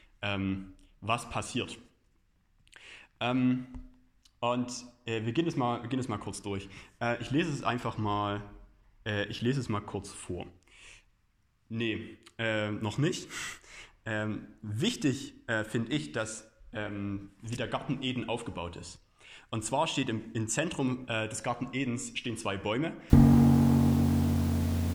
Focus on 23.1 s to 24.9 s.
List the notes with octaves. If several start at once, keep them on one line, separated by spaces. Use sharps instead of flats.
F2 C#3 A#3 C#4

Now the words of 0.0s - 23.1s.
ähm, was passiert. Ähm, und äh, wir, gehen das mal, wir gehen das mal kurz durch. Äh, ich lese es einfach mal, äh, ich lese es mal kurz vor. Nee, äh, noch nicht. Ähm, wichtig äh, finde ich, dass ähm, wie der Garten Eden aufgebaut ist. Und zwar steht im, im Zentrum äh, des Garten Edens stehen zwei Bäume.